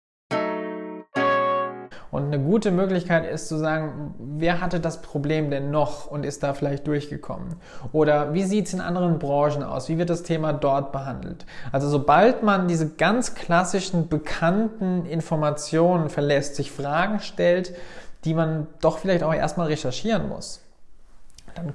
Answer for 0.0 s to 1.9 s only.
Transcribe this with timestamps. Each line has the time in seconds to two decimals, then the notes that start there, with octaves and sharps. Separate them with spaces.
0.31 F#3 A3 D#4
1.15 B2 G#3 C#4 F#4 C#5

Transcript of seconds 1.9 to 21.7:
Und eine gute Möglichkeit ist zu sagen, wer hatte das Problem denn noch und ist da vielleicht durchgekommen? Oder wie sieht es in anderen Branchen aus? Wie wird das Thema dort behandelt? Also sobald man diese ganz klassischen, bekannten Informationen verlässt, sich Fragen stellt, die man doch vielleicht auch erstmal recherchieren muss, dann